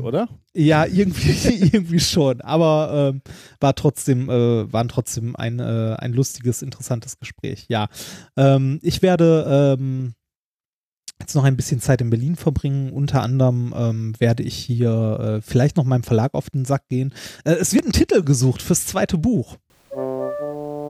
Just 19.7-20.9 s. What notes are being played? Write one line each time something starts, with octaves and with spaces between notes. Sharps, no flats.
C#5
C3 D5
D5
D3